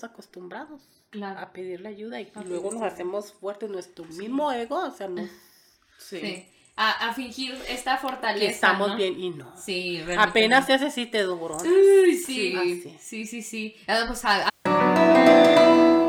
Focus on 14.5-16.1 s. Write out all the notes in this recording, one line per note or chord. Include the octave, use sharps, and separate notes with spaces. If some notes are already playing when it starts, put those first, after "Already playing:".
F#3 D4
B3
B3 E4
B3 C4
D4 E4
B3 D4
B3 E4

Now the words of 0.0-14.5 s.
acostumbrados Claro. a pedirle ayuda y luego nos hacemos fuertes nuestro mismo ego, o sea, nos, Sí. Sí. A, a fingir esta fortaleza. que estamos ¿no? bien y no. Sí, Apenas realmente se hace sí te duro. sí, Sí. sí, sí, sí. Ah, pues, a-